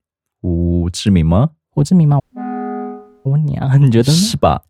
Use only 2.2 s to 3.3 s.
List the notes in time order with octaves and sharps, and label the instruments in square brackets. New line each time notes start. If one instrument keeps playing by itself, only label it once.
[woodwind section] G#3 B3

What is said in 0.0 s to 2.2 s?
胡志明吗？胡志明吗？